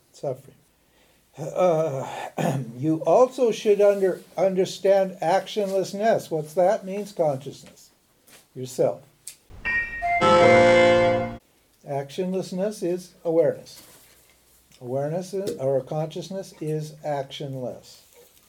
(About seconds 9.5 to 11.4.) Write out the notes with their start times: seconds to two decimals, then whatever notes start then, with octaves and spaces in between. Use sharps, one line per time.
9.65 A#6 D7 E7
10.02 F5
10.21 G#2 D#3 F3 G3 E6
10.39 G2 A#2 B4 F5